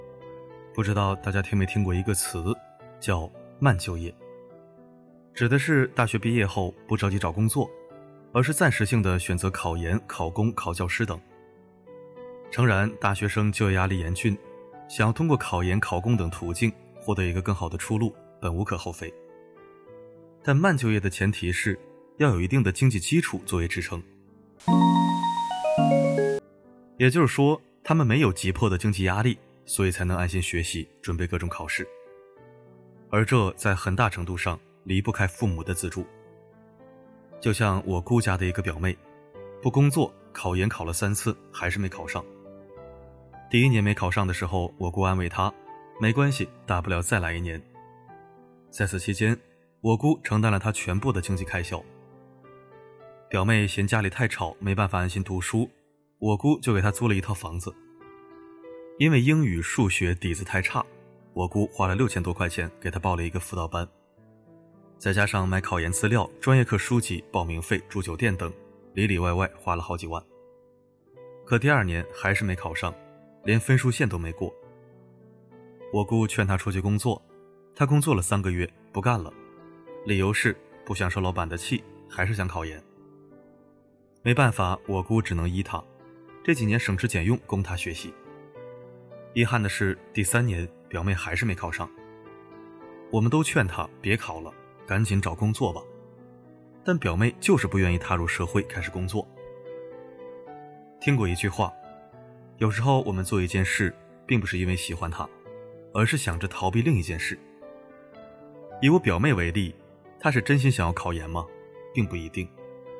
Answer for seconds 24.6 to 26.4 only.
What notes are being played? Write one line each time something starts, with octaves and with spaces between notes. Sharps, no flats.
F3 A#3 C#4 A#5
A#5
A#5
A#5
A#5
A#5
F#5
D#5
D#3 A#3 C#4 F5
C#5
C#5
G#4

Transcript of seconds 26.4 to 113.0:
也就是说。他们没有急迫的经济压力，所以才能安心学习，准备各种考试。而这在很大程度上离不开父母的资助。就像我姑家的一个表妹，不工作，考研考了三次，还是没考上。第一年没考上的时候，我姑安慰她：“没关系，大不了再来一年。”在此期间，我姑承担了她全部的经济开销。表妹嫌家里太吵，没办法安心读书。我姑就给她租了一套房子。因为英语、数学底子太差，我姑花了六千多块钱给她报了一个辅导班，再加上买考研资料、专业课书籍、报名费、住酒店等，里里外外花了好几万。可第二年还是没考上，连分数线都没过。我姑劝他出去工作，他工作了三个月不干了，理由是不想受老板的气，还是想考研。没办法，我姑只能依他。这几年省吃俭用供他学习。遗憾的是，第三年表妹还是没考上。我们都劝她别考了，赶紧找工作吧。但表妹就是不愿意踏入社会开始工作。听过一句话，有时候我们做一件事，并不是因为喜欢它，而是想着逃避另一件事。以我表妹为例，她是真心想要考研吗？并不一定。